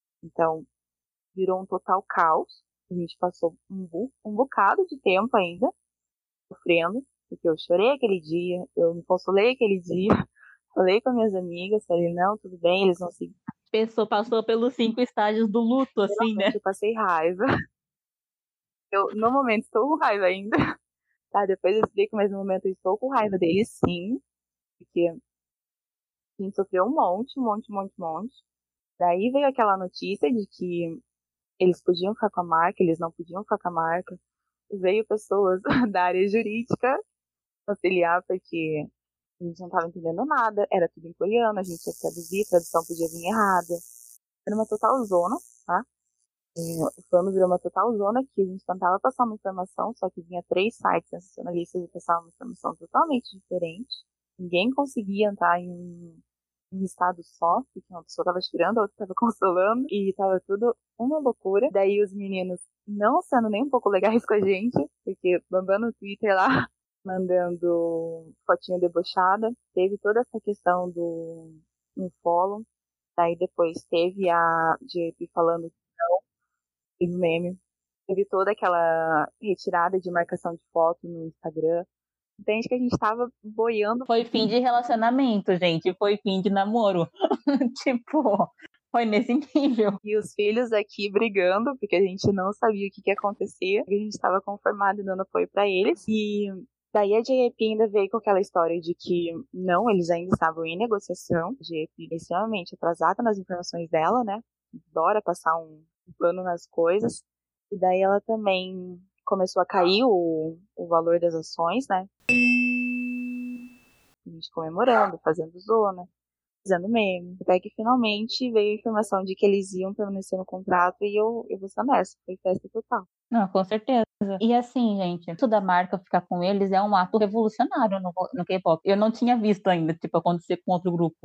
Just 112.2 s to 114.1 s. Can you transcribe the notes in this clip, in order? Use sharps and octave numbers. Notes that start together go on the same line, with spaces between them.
B3 E7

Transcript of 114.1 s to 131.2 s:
A gente comemorando, fazendo zona, fazendo meme. Até que finalmente veio a informação de que eles iam permanecer no contrato e eu, eu vou ser honesta, foi festa total. Não, com certeza. E assim, gente, isso da marca ficar com eles é um ato revolucionário no, no K-pop. Eu não tinha visto ainda, tipo, acontecer com outro grupo.